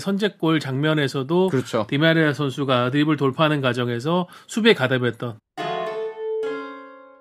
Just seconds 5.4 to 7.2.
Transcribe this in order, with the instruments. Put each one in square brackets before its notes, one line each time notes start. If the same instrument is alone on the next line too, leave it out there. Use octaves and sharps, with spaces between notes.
[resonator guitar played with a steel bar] F3 G#3 A3 F4 F#4
A4
C#4 C5